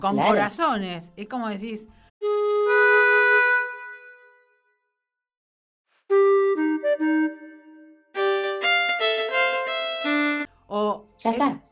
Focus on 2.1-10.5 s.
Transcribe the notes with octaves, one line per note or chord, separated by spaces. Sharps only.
G#4
B4
G4
D#4
D5
D#4
G4 D5
F5
A4 E5
C5 F5
E5
D4